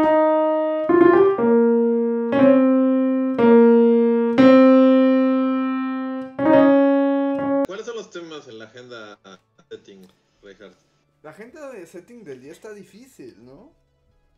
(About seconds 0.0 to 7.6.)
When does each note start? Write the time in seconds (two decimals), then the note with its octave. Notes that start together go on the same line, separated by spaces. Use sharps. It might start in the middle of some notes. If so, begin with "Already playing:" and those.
Already playing: D#4
0.89 F4
1.01 F4
1.13 G4
1.38 A#3
2.32 C#4
2.39 C4
3.39 A#3
4.38 C4
6.39 C#4
6.45 D#4
6.53 C#4
7.39 C#4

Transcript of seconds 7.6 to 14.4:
¿Cuáles son los temas en la agenda setting, Reinhardt? La agenda de setting del día está difícil, ¿no?